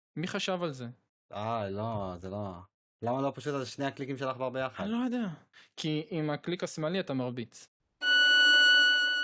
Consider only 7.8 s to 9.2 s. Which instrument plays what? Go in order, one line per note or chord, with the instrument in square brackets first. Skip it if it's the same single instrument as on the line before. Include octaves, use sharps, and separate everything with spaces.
[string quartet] F#6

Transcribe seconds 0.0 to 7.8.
מי חשב על זה? אה, לא, זה לא... למה לא פשוט על שני הקליקים של עכבר ביחד? אני לא יודע. כי עם הקליק השמאלי אתה מרביץ.